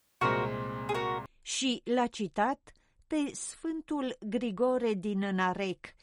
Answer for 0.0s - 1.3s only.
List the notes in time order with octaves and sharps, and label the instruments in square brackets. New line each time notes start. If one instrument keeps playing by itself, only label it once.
[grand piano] C2 A#2 G#3 C4 [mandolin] F#4 A#4
[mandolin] G#4
F#4 A#4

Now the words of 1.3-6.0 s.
și l-a citat pe Sfântul Grigore din Narec,